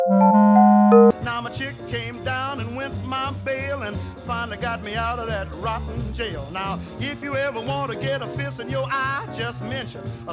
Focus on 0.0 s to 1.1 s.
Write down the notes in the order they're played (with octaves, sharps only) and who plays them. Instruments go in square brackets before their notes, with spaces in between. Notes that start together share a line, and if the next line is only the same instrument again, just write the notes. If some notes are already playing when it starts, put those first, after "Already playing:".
Already playing: [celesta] C5 F5
[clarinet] G3
[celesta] A5
[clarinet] G#3
[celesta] F#5
A#4